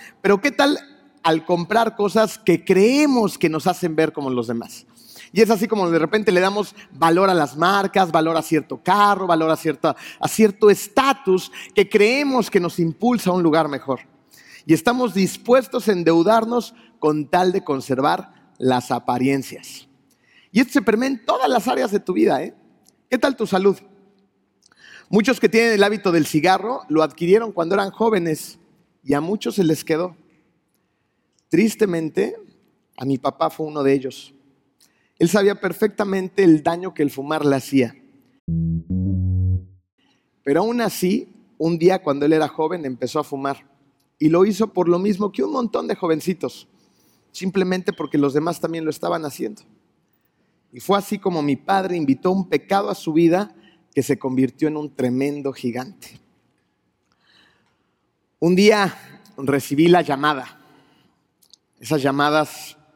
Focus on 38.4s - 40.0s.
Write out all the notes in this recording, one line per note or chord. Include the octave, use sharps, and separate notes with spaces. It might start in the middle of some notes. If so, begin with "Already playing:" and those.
E2
F#2
G2
F#2